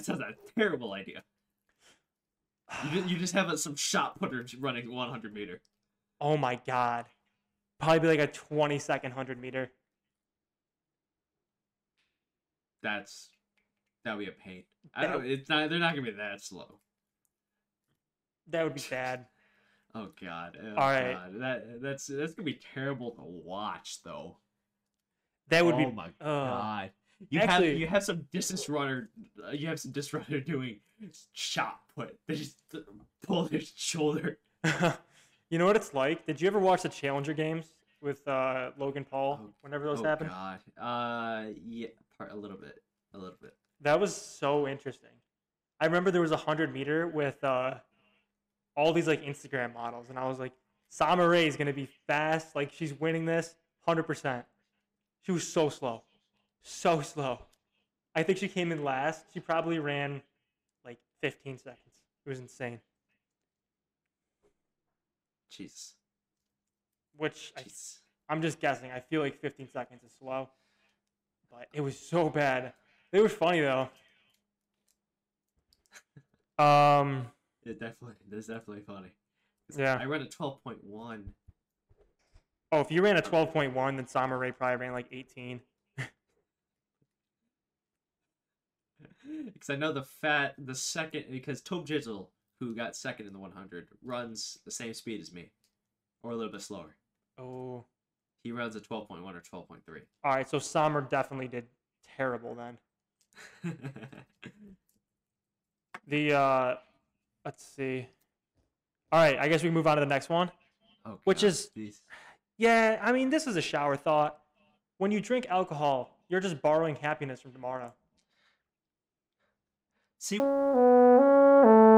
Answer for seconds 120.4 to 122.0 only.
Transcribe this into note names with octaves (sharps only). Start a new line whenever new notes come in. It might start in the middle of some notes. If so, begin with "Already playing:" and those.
Already playing: C#4
B3
C#4
A3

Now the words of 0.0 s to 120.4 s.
sounds a terrible idea. You just, you just have some shot putters running 100 meter. Oh my god. Probably be like a 20 second 100 meter. That's that would be a pain. I don't. It's not. They're not gonna be that slow. That would be bad. Oh god. Oh, All right. God. That that's that's gonna be terrible to watch though. That would oh be. my Ugh. god. You Actually- have you have some distance runner. Uh, you have some distance runner doing shot put. They just pull their shoulder. you know what it's like? Did you ever watch the Challenger games with uh, Logan Paul Oh, whenever those oh happened? god. Uh, yeah, part a little bit, a little bit. That was so interesting. I remember there was a 100 meter with uh, all these like Instagram models, and I was like, Summer Ray is going to be fast. Like, she's winning this 100%. She was so slow. So slow. I think she came in last. She probably ran like 15 seconds. It was insane. Jeez. Which I, Jeez. I'm just guessing. I feel like 15 seconds is slow. But it was so bad. It was funny though. Um, It definitely. That's definitely funny. Yeah. I read a twelve point one. oh, if you ran a 12.1, then Summer Ray probably ran like 18. Because I know the fat, the second, because Tobe Jizzle, who got second in the 100, runs the same speed as me, or a little bit slower. Oh. He runs a 12.1 or 12.3. All right, so Summer definitely did terrible then. The uh let's see. All right, I guess we move on to the next one. oh, Which is- Yeah, I mean, this is a shower thought. When you drink alcohol, you're just borrowing happiness from tomorrow. See,